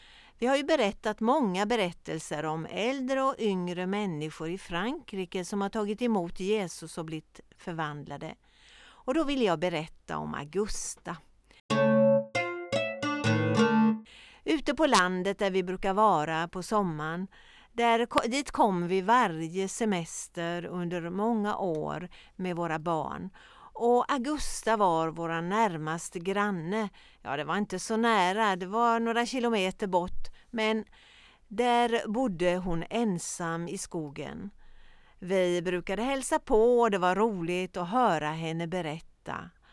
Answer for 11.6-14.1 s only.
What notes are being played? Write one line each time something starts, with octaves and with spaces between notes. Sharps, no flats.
C#3 A3 C#5
F4 C5
C#5 E5
D4
A2 D#3 B4
D3 A3 A#4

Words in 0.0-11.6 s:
Vi har ju berättat många berättelser om äldre och yngre människor i Frankrike som har tagit emot Jesus och blivit förvandlade. Och då vill jag berätta om Augusta.